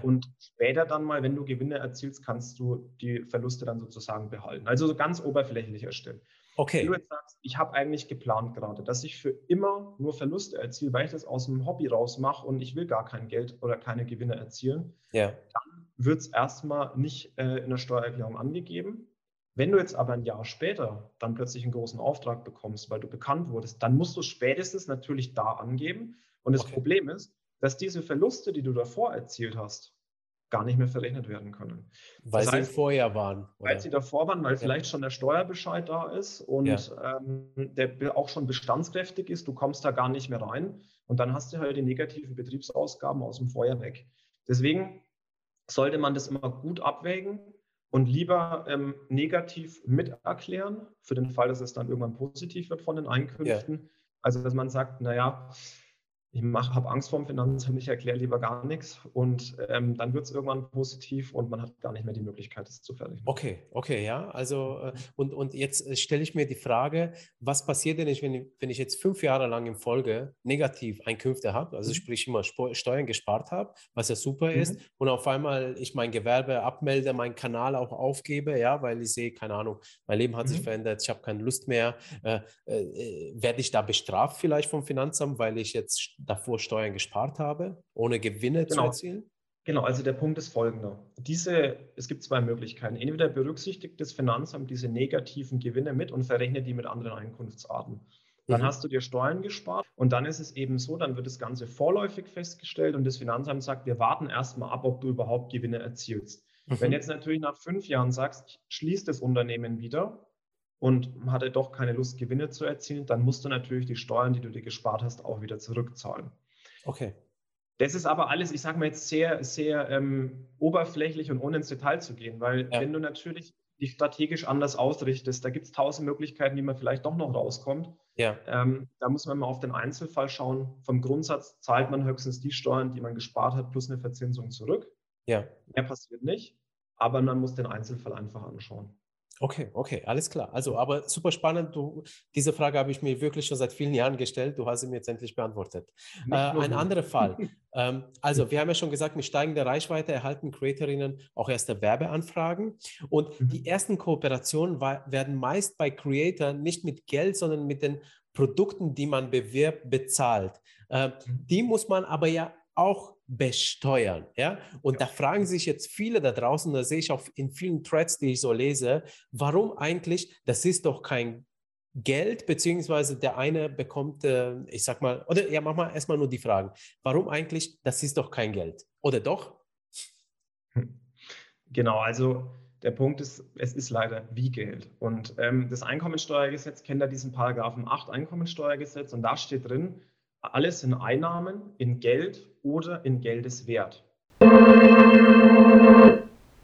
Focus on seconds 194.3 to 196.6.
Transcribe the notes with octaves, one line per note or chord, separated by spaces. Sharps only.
A3 A#3 C5